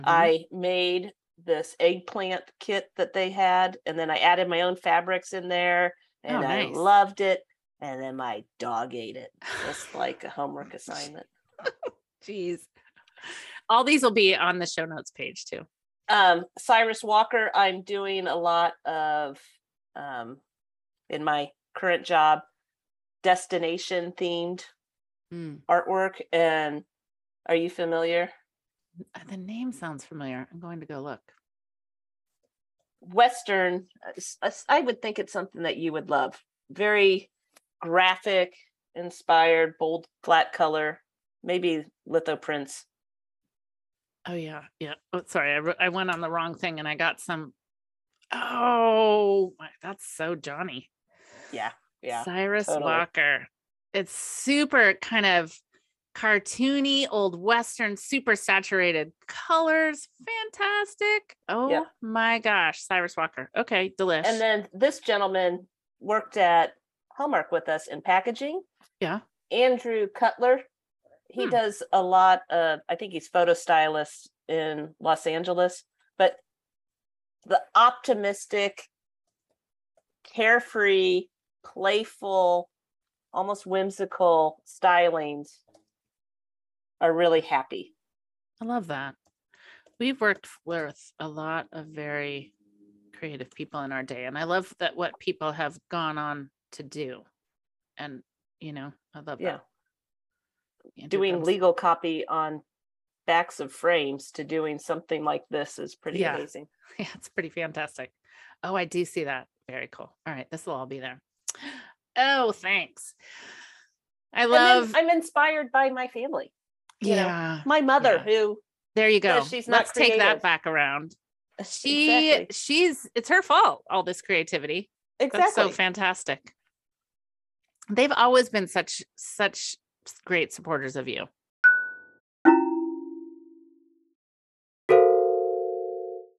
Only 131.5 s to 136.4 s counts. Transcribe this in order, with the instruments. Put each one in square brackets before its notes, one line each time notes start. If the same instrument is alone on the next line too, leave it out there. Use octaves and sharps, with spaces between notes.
[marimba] F#6
[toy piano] C#4 E4 F4 A#5
[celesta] F#4 A4 A#4 C5 F5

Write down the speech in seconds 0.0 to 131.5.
I made this eggplant kit that they had, and then I added my own fabrics in there, and Oh, I loved it. And then my dog ate it, just like a homework assignment. Jeez. All these will be on the show notes page too. um cyrus walker i'm doing a lot of um in my current job destination themed Mm. artwork and are you familiar Uh, The name sounds familiar. I'm going to go look. western uh, s- i would think it's something that you would love very graphic inspired bold flat color maybe litho prints Oh yeah, yeah. Oh, sorry, I, wr- I went on the wrong thing and I got some. Oh, that's so Johnny. yeah yeah Cyrus totally. Walker. It's super kind of cartoony, old western, super saturated colors. Fantastic. Oh my gosh, Cyrus Walker. Okay, delish. and then this gentleman worked at hallmark with us in packaging yeah. Andrew Cutler. He Hmm. does a lot of, I think he's photo stylist in Los Angeles, but the optimistic, carefree, playful, almost whimsical stylings are really happy. I love that. We've worked with a lot of very creative people in our day, and I love that what people have gone on to do. And you know, I love Yeah. that. Doing legal copy on backs of frames to doing something like this is pretty Yeah. amazing. Yeah, it's pretty fantastic. Oh, I do see that. Very cool. All right, this will all be there. Oh, thanks. I love. I'm inspired by my family. You know, yeah, My mother, Yeah. who there you go. she's not Let's take that back around. She, exactly, she's. It's her fault. All this creativity. exactly. That's so fantastic. They've always been such such great supporters of you.